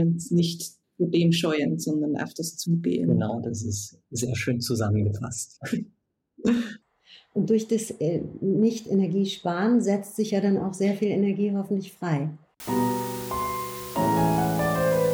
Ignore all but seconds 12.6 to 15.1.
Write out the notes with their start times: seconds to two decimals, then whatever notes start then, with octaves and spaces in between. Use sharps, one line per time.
12.67 B2 G3 B3 A#5
13.31 C6
13.95 A2 E3 G#3 C#4 E4 A#5
14.17 G#5
14.38 F#5
14.59 D5
14.75 C5
14.92 B4